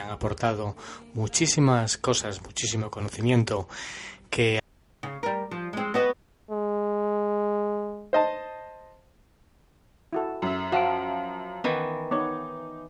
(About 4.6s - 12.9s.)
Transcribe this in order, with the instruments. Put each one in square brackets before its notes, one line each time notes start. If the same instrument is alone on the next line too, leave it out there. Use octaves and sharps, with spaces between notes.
[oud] C#3
G3 A#4
F3
G#3 C4
B3 F#4 D#5
[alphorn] G#3
[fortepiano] C5 D#5 A5
[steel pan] E4 F#4 A4
[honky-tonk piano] F#2 E5
[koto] F3 [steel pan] F#4 [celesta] F5 A5 D7
[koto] D#3 E3 [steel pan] B3
[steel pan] B3 C#5 [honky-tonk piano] D#4 [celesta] D6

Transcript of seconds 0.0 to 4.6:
han aportado muchísimas cosas, muchísimo conocimiento que